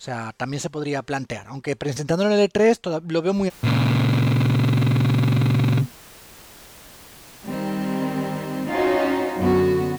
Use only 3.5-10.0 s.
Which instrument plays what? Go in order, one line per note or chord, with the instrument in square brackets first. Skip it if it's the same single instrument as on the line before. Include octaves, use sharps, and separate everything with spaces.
[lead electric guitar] A#2 C#3
[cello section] D#3 G3 C4
C4 C#4 D#4 F4 F#4
F#2 D3 B3 F#4